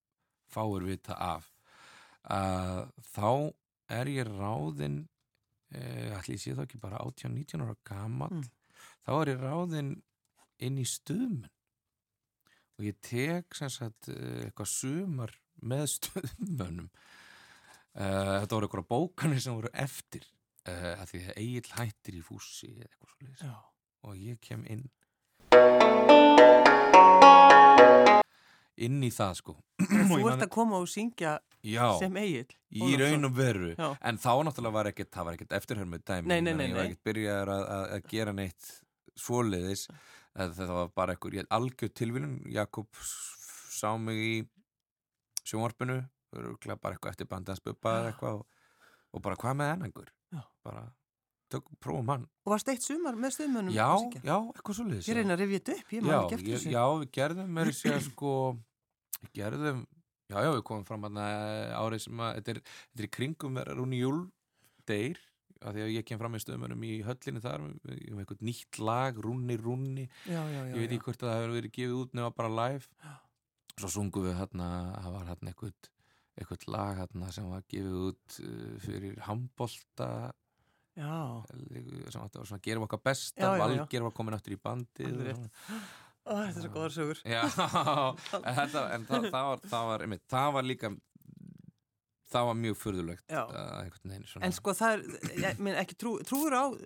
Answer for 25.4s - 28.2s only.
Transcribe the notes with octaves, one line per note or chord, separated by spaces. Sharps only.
B2
A3
D4
B2
C#3
F#3
C#4
C#3
B2
G#3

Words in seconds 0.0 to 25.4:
fáur vita af. Uh, þá er ég ráðinn uh, allir sé þá ekki bara 18-19 ára gaman mm. þá er ég ráðinn inn í stuðmun og ég tek sagt, uh, eitthvað sumar með stuðmunum uh, þetta voru eitthvað bókanir sem voru eftir uh, að því að eigin hættir í fúsi og ég kem inn